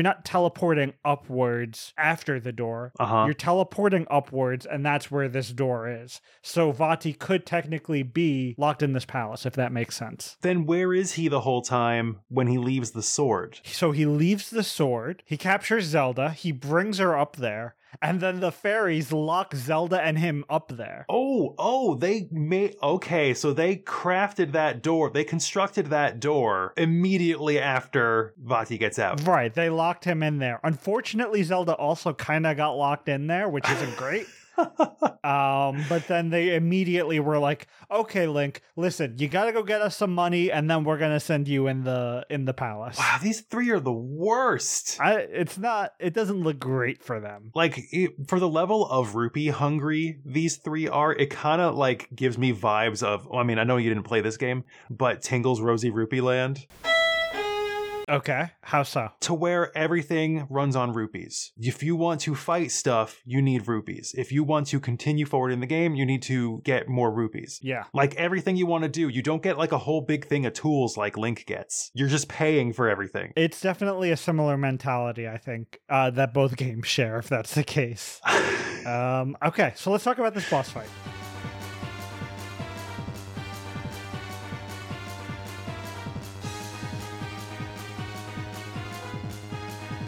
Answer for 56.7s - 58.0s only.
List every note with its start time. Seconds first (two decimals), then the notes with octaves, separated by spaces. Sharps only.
56.83 E5
57.33 G#4